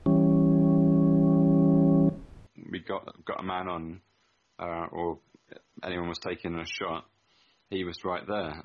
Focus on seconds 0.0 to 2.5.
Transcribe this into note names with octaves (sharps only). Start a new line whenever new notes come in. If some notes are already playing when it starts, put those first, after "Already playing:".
E3 G3 C#4